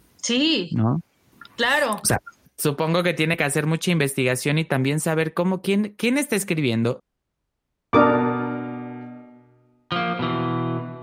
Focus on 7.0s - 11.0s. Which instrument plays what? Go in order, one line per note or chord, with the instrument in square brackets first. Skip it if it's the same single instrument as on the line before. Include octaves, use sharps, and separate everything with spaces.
[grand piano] B2 D#6 [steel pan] D4 A#4 D6
[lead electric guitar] F3 A#3
B2 E3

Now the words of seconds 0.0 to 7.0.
Sí. ¿No? Claro. O sea, Supongo que tiene que hacer mucha investigación y también saber cómo, quién, quién está escribiendo